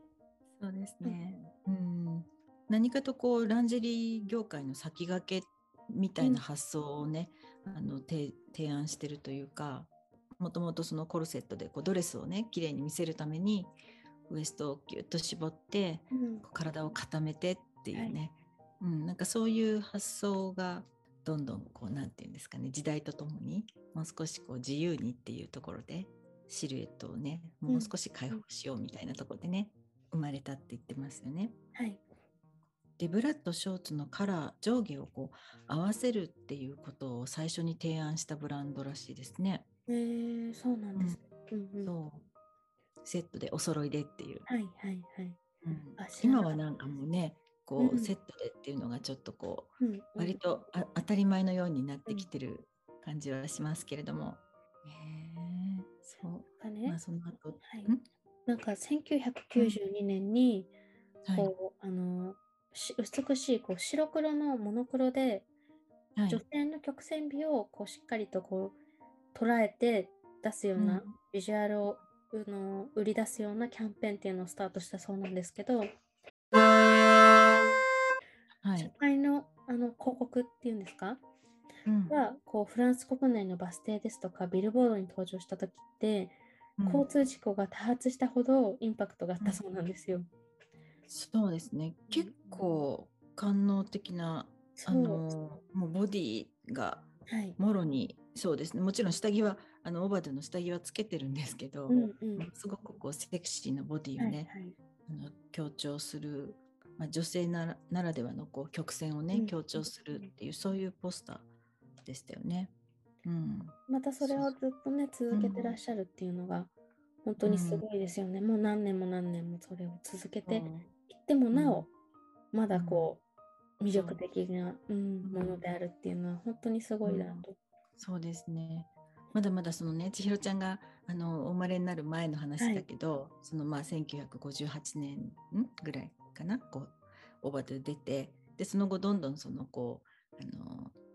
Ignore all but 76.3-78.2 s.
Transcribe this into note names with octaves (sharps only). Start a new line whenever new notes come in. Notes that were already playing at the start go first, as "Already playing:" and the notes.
A3 C5